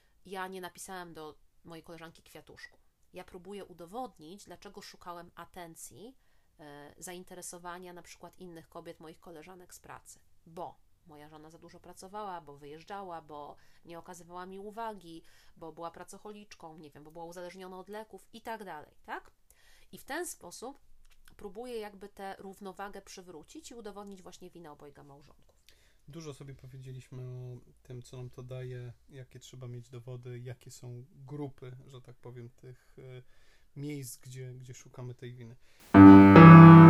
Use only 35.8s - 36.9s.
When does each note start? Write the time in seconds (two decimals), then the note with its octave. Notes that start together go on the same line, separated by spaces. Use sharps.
35.94 G2
36.36 E3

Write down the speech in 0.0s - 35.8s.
ja nie napisałem do mojej koleżanki kwiatuszku. Ja próbuję udowodnić, dlaczego szukałem atencji, e, zainteresowania na przykład innych kobiet, moich koleżanek z pracy. Bo moja żona za dużo pracowała, bo wyjeżdżała, bo nie okazywała mi uwagi, bo była pracocholiczką, nie wiem, bo była uzależniona od leków i tak dalej, tak? I w ten sposób próbuję jakby tę równowagę przywrócić i udowodnić właśnie winę obojga małżonków. Dużo sobie powiedzieliśmy o tym, co nam to daje, jakie trzeba mieć dowody, jakie są grupy, że tak powiem, tych y, miejsc, gdzie, gdzie szukamy tej winy.